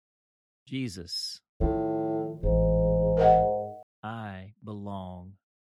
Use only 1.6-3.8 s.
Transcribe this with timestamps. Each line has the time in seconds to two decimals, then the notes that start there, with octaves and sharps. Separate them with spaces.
1.61 A2 D#3 F3
2.43 A1 G#2 E3
3.17 A#4 D#5 F#5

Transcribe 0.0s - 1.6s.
Jesus,